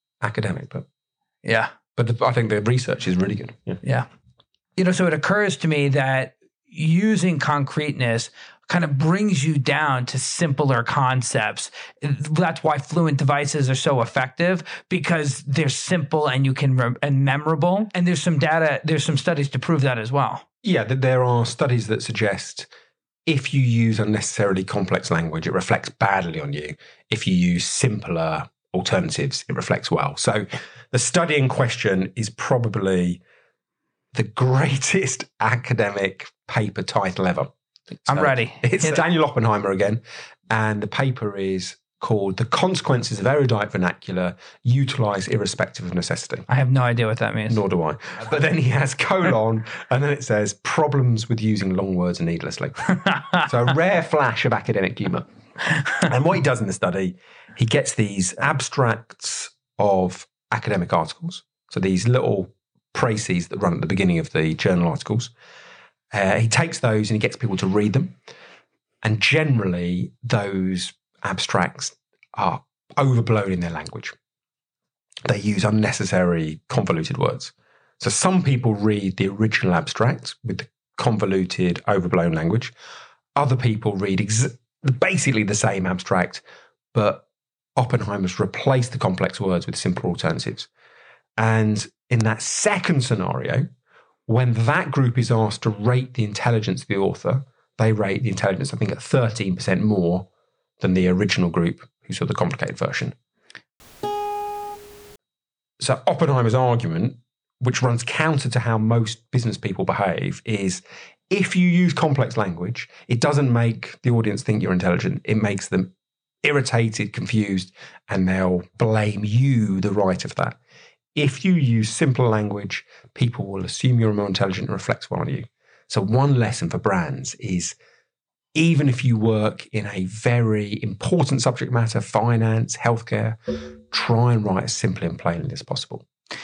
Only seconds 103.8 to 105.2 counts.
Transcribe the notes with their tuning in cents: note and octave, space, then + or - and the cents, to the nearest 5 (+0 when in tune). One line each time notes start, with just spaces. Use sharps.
G#4 -10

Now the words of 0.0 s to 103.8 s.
academic, but Yeah. but the, I think the research is really good. Yeah. Yeah. You know, so it occurs to me that using concreteness kind of brings you down to simpler concepts. That's why fluent devices are so effective because they're simple and you can and memorable. And there's some data, there's some studies to prove that as well. Yeah, th- there are studies that suggest if you use unnecessarily complex language, it reflects badly on you. If you use simpler alternatives, it reflects well. So the study in question is probably the greatest academic paper title ever. I'm ready. It's Hit. Uh, Daniel Oppenheimer again, and the paper is called "The Consequences of Erudite Vernacular Utilized Irrespective of Necessity." I have no idea what that means. Nor do I. But then he has colon, and then it says problems with using long words needlessly. so a rare flash of academic humour. And what he does in the study, he gets these abstracts of academic articles. So these little précis that run at the beginning of the journal articles. Uh, he takes those and he gets people to read them. And generally, those abstracts are overblown in their language. They use unnecessary, convoluted words. So some people read the original abstract with the convoluted, overblown language. Other people read ex- basically the same abstract, but Oppenheimer's replaced the complex words with simple alternatives. And in that second scenario, when that group is asked to rate the intelligence of the author, they rate the intelligence, I think, at 13% more than the original group who saw the complicated version.